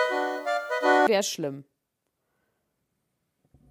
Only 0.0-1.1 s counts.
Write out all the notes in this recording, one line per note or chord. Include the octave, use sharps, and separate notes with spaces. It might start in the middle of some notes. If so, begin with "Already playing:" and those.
Already playing: B4 D#5
D4 F#4
D5 F5
B4 D#5
D4 F#4 B4 D#5